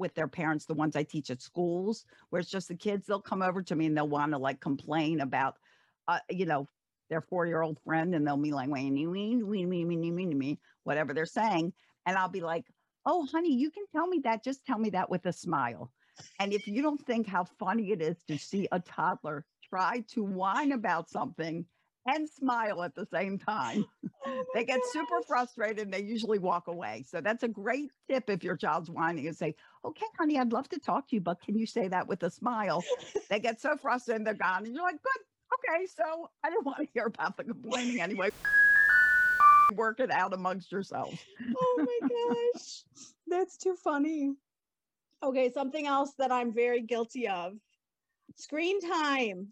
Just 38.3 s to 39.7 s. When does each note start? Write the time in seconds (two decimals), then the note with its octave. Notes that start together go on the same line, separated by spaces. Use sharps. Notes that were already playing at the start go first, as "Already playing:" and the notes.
38.45 G#6
38.76 A6
38.89 F#6
39.40 D6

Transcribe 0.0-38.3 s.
with their parents, the ones I teach at schools, where it's just the kids, they'll come over to me and they'll want to like complain about, uh, you know, their four year old friend, and they'll be like, weeny, weeny, weeny, weeny, weeny, weeny, whatever they're saying. And I'll be like, oh, honey, you can tell me that. Just tell me that with a smile. And if you don't think how funny it is to see a toddler try to whine about something and smile at the same time, Oh they get super frustrated and they usually walk away. So that's a great tip if your child's whining and say, Okay, honey, I'd love to talk to you, but can you say that with a smile? they get so frustrated and they're gone. And you're like, Good. Okay, so I didn't want to hear about the complaining anyway.